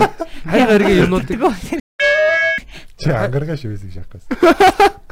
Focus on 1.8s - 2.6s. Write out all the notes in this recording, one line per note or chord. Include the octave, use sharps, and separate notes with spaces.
D5 G#6 C#7 E7 G7
D#5
E5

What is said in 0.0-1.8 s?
хайр гаргийн юмнуудыг